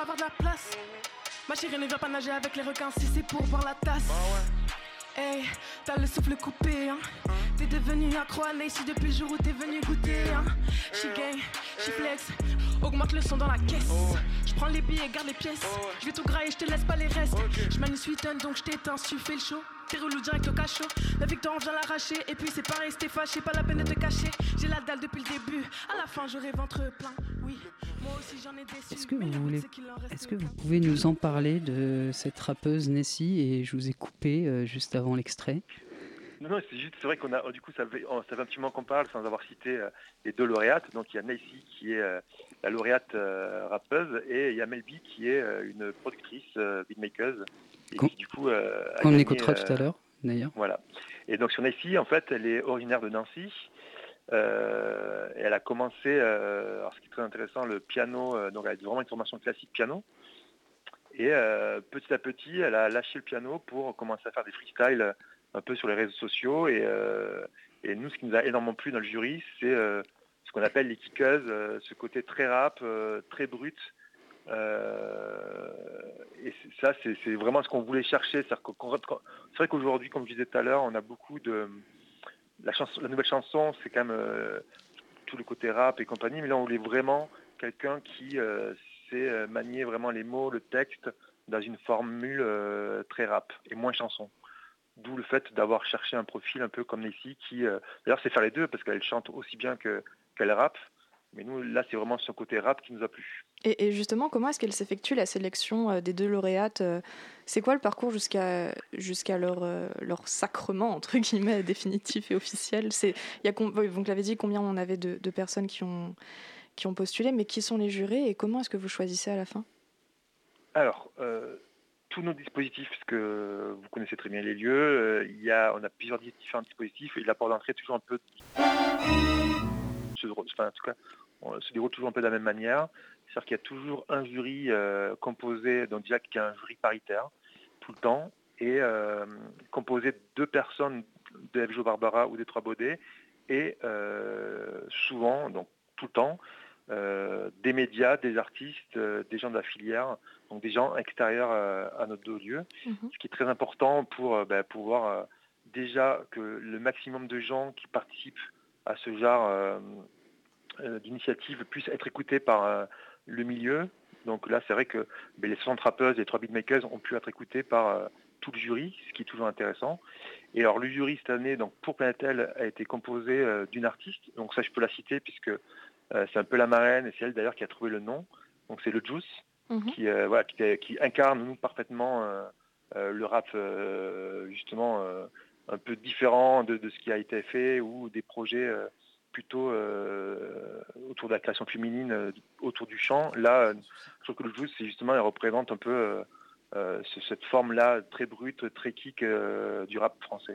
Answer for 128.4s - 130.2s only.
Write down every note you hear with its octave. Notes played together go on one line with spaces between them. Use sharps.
C#4 D4 F4 E5 F5 G5
D2 D#4 B5 D#6 E6
B1 A2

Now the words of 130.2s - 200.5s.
enfin, en tout cas, se déroule toujours un peu de la même manière. C'est-à-dire qu'il y a toujours un jury euh, composé, donc déjà qu'il y a un jury paritaire tout le temps, et euh, composé de deux personnes de FJO Barbara ou des Trois Baudets, et euh, souvent, donc tout le temps, des médias, des artistes, des gens de la filière, donc des gens extérieurs à notre lieux, mhm. ce qui est très important pour ben, pouvoir déjà que le maximum de gens qui participent à ce genre d'initiative puissent être écoutés par le milieu. Donc là, c'est vrai que ben, les 60 rappeuses et 3 beatmakers ont pu être écoutés par euh, tout le jury, ce qui est toujours intéressant. Et alors le jury cette année, donc pour Planetel, a été composé euh, d'une artiste. Donc ça, je peux la citer puisque euh, c'est un peu la marraine et c'est elle d'ailleurs qui a trouvé le nom. Donc c'est le Juice mhm. qui, voilà, qui, incarne nous parfaitement le rap justement un peu différent de, de, ce qui a été fait ou des projets plutôt euh, autour de la création féminine, euh, autour du chant. Là, je trouve que le jeu, c'est justement, elle représente un peu euh, cette forme-là très brute, très kick du rap français.